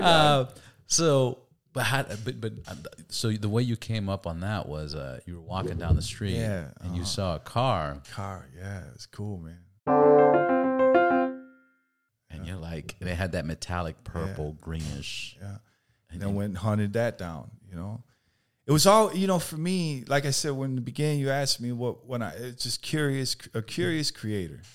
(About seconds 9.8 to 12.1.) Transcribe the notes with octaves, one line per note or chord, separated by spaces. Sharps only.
D3 C4
C4
C5
F4
C4
C4
C5
F4
C4